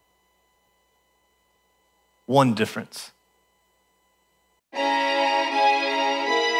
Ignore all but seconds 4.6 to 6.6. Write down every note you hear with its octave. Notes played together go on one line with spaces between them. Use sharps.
C#4 E4 G#4 A#5
C#4 E4 G#4 G#5
A#5
A#3 E4 G#4 B5